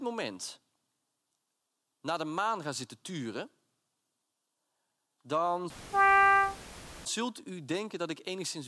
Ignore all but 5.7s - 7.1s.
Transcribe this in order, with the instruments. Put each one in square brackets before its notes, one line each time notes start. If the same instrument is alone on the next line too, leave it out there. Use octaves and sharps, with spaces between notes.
[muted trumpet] G4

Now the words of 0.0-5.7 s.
moment, naar de maan ga zitten turen, dan